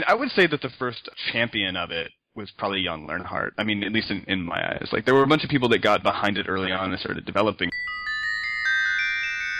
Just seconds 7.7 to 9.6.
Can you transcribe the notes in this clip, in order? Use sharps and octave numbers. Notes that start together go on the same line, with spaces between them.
B6
D#6
A6
A#6
C7
G6
F#6
D7
E7
C#7